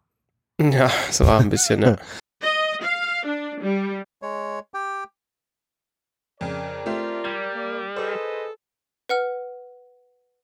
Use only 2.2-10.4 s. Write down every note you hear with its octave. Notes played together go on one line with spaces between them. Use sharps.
D#5
F5
D4
G3
G#3 C#5
G4 G5
F2 C#3 A#4 D5
A3 C4 F4 G4
G3 G#6
A#3
G#4 A4 B4 C5 D#5
B4 F#5 F6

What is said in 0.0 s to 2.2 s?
Ja, so war ein bisschen, ne?